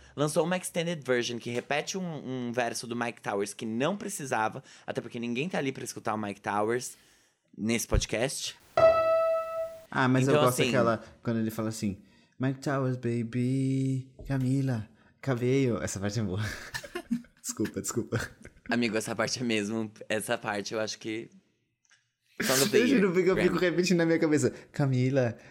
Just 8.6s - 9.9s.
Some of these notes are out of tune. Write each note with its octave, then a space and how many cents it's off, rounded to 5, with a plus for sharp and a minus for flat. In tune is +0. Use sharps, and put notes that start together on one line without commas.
E5 -20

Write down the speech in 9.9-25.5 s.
Ah, mas eu Então, gosto assim, daquela. Quando ele fala assim: Mike Towers, baby. Camila, cabelo. Essa parte é boa. desculpa, desculpa. Amigo, essa parte é mesmo. Essa parte eu acho que. Of the Eu juro porque eu fico repetindo na minha cabeça: Camila.